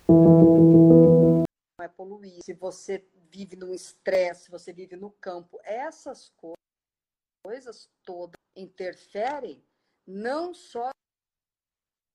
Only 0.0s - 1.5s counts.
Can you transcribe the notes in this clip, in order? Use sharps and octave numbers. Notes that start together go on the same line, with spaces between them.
E3
E3
E3
E3
E3
B3
E3
E4